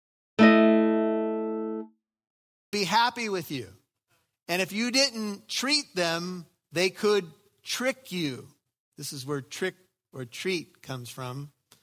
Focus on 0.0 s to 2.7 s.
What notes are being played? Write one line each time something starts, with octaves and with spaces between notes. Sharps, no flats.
A3 E4 D#5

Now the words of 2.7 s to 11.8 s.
be happy with you. And if you didn't treat them, they could trick you. This is where trick or treat comes from.